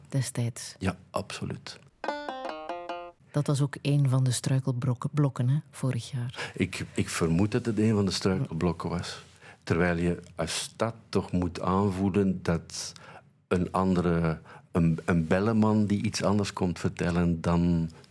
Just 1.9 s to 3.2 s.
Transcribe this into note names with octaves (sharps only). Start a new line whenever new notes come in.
D#4
D4
C4
F3
D#3
F3
F3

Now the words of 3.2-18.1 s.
Dat was ook een van de struikelblokken blokken, hè, vorig jaar. Ik, ik vermoed dat het een van de struikelblokken was. Terwijl je als stad toch moet aanvoelen dat een andere, een, een belleman die iets anders komt vertellen dan